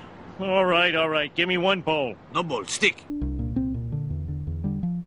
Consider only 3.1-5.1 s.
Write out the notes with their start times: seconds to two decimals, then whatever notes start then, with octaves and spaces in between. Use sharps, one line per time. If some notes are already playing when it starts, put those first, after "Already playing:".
Already playing: D4
3.21 C2
3.39 A#2
3.56 C2 C4
3.74 A#2
3.92 D3
4.10 E2
4.28 D3
4.47 E2
4.64 D3 G3
4.83 F3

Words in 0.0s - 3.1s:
All right, all right. Give me one bowl. No bowl. Stick.